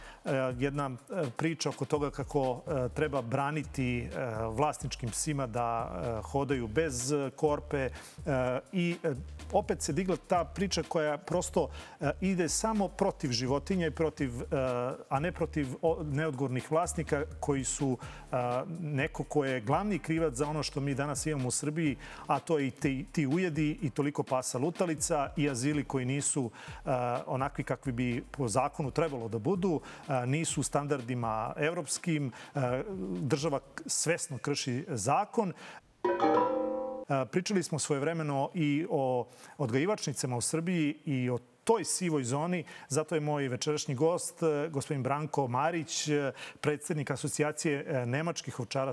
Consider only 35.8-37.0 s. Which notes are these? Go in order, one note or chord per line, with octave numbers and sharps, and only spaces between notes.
B3 F4 C#5
D#4 E4 A#4 D5 G5 D#6
A3 C4 B4 B5